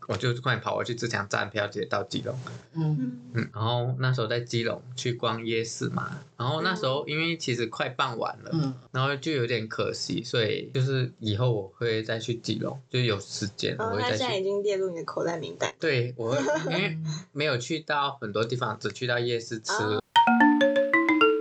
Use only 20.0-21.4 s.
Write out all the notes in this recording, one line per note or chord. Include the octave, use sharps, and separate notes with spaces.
A#5
A#3
D4
C#5
C#5
E4
D#4
A4